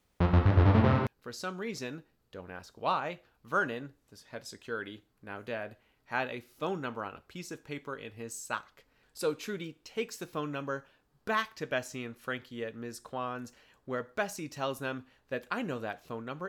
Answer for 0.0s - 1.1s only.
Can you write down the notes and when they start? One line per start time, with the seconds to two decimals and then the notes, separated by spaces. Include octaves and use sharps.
0.20 F2
0.33 F2
0.45 G2
0.57 F2
0.65 G2
0.74 A2
0.84 C3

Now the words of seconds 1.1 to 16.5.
For some reason, don't ask why, Vernon, the head of security, now dead, had a phone number on a piece of paper in his sock. So Trudy takes the phone number back to Bessie and Frankie at Ms. Kwan's, where Bessie tells them that I know that phone number.